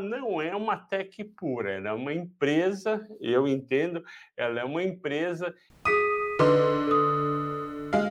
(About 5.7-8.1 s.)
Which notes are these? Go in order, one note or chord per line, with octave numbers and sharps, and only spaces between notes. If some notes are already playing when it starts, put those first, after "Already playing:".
G#4 D#6 B6 D#7
D3 D#4 B4 C6
A4 D#6
G#3 F5